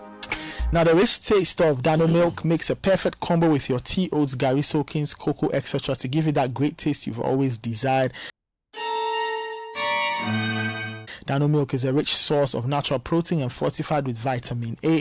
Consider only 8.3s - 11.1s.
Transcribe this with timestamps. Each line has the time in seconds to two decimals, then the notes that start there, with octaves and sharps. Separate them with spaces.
8.75 A4 A#5
9.74 D5 A#5 B5 C#6
10.21 A2 A3 F#5 D#6 G6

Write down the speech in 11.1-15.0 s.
Dano milk is a rich source of natural protein and fortified with vitamin A.